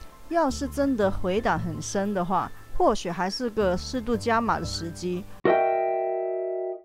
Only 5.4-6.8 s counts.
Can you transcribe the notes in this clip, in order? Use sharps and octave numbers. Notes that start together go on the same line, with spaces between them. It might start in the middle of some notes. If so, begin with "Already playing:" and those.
F#4 A#4 D#5 E5 G5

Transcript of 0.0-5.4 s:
要是真的回档很深的话，或许还是个适度加码的时机。